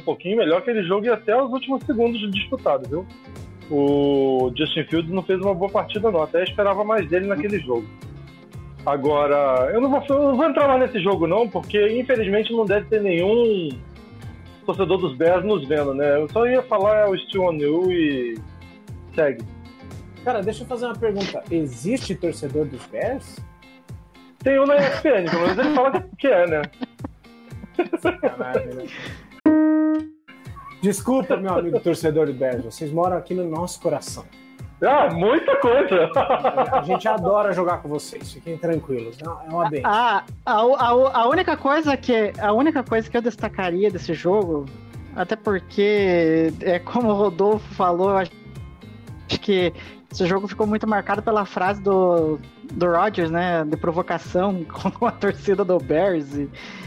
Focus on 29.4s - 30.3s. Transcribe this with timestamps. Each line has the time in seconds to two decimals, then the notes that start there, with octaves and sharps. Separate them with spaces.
29.46 D#4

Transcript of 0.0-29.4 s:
pouquinho melhor, aquele jogo ia até os últimos segundos disputado, viu? O Justin Fields não fez uma boa partida, não. Até esperava mais dele naquele jogo. Agora, eu não vou, eu não vou entrar mais nesse jogo, não, porque infelizmente não deve ter nenhum torcedor dos Bears nos vendo, né? Eu só ia falar é o Steel You e segue. Cara, deixa eu fazer uma pergunta. Existe torcedor dos Bears? Tem um na ESPN, pelo menos ele fala que é, né? Né?